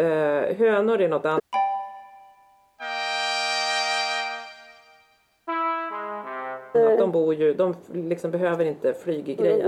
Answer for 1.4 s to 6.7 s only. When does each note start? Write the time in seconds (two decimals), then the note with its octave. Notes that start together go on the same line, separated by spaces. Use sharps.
1.53 D5 G5 B5
2.82 A#3 D#5 G5
5.48 E4
5.90 G#3
6.24 C3